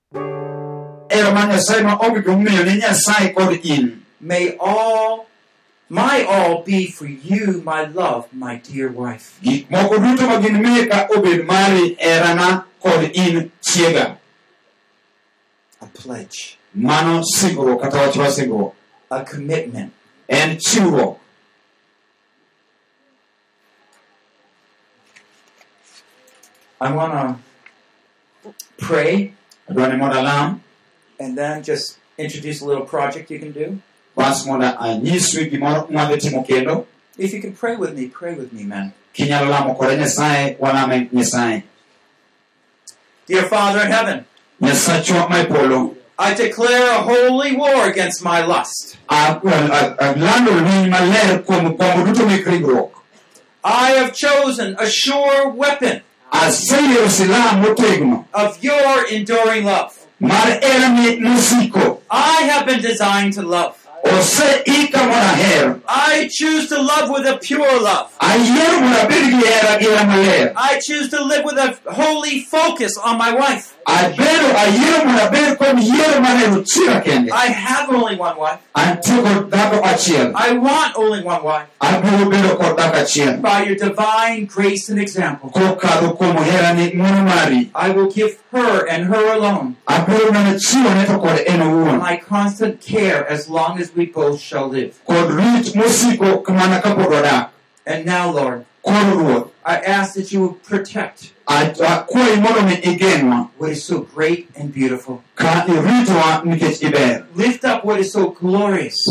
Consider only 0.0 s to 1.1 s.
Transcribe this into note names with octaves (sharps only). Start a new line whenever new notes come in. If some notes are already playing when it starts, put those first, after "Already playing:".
D3 G4 G#4 C#5